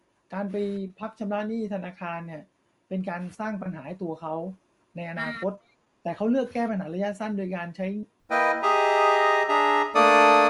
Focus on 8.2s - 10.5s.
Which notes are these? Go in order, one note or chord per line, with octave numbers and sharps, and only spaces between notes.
A#3 E4 B4 D#5 G5
G4 G#4 D#5 E5 A#5
D4 G#4 E5 A#5
A3 A#3 D4 A4 D5 D#6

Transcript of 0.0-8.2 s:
การไปพักชำระหนี้ธนาคารเนี่ยเป็นการสร้างปัญหาให้ตัวเขาในอนาคตแต่เขาเลือกแก้ปัญหาระยะสั้นโดยการใช้